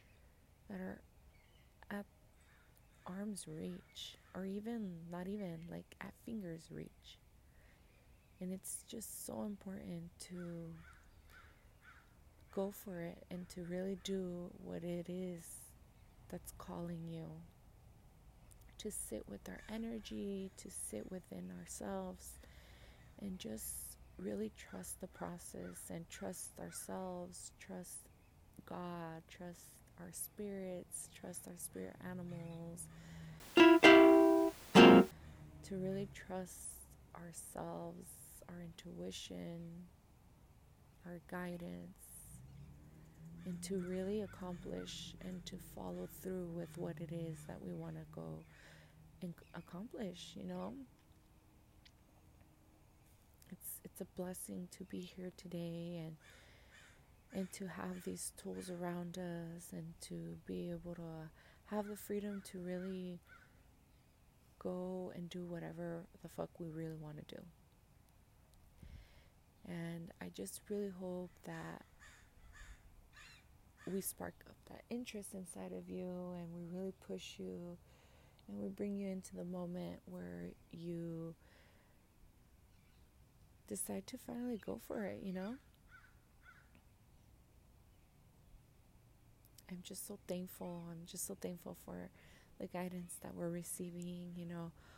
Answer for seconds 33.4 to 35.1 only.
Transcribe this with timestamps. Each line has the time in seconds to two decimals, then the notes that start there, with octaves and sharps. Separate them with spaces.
33.57 E4 F4
33.84 E4 G4 F5
34.75 F#3 G#3 A#3 C4 F4